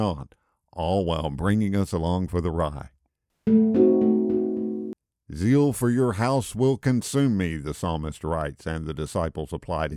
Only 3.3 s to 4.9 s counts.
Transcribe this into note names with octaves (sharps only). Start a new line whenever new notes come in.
A3
C4 D#4 F#4 B4
A3
C4 D#4 F#4 B4
A3